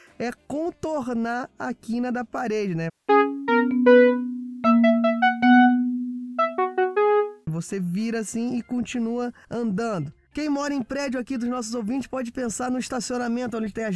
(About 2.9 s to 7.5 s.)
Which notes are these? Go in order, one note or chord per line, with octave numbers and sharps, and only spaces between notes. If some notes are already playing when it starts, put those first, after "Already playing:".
C#4 G#4
B3 A#4
C#4
B3
B3 B4
A#3 E5
E5
E5
F#5
B3 F#5
E5
F#4
F#4
G#4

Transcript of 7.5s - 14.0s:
Você vira assim e continua andando. Quem mora em prédio aqui dos nossos ouvintes pode pensar no estacionamento onde tem as